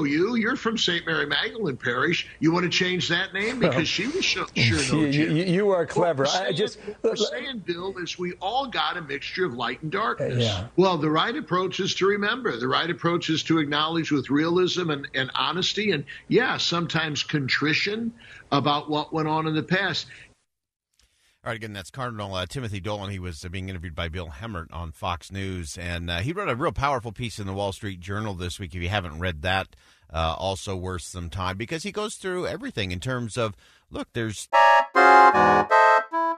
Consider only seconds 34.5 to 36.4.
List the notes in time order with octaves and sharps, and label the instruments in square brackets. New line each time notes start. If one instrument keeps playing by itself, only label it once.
[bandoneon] C#5 D5 E5 G#5 A#5
C#4 F4 F#4 G#4 C5 C6
E2 G#2 G#3 F#4 D5 G#5
A4 C5 D#5 E5
E4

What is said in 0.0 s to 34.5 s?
you. You're from St. Mary Magdalene Parish. You want to change that name? Because she was sure, sure you, you, you are clever. What I just we're saying, Bill, is we all got a mixture of light and darkness. Yeah. Well, the right approach is to remember. The right approach is to acknowledge with realism and, and honesty and, yeah, sometimes contrition about what went on in the past. All right, again, that's Cardinal uh, Timothy Dolan. He was uh, being interviewed by Bill Hemmerich on Fox News, and uh, he wrote a real powerful piece in the Wall Street Journal this week. If you haven't read that, uh, also worth some time because he goes through everything in terms of look, there's